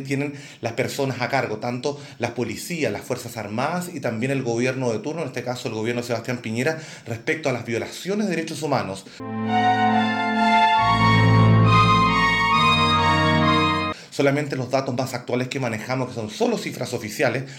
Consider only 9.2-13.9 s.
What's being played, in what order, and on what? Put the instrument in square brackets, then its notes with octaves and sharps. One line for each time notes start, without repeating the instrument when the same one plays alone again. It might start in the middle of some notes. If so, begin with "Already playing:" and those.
Already playing: [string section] A2 A3 C4
F#5 A#5
F5 A5
F5 A5
A1 A2 F3 C4 A#5 C#6
C6 D#6
A#5 C#6
F#2 D#3 A#3 C6 D#6
A#5 C#6
C6 D#6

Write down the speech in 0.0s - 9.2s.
tienen las personas a cargo, tanto las policías, las Fuerzas Armadas y también el gobierno de turno, en este caso el gobierno de Sebastián Piñera, respecto a las violaciones de derechos humanos.